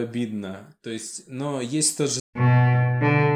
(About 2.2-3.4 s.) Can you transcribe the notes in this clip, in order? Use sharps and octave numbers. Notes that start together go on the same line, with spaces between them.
B2
D3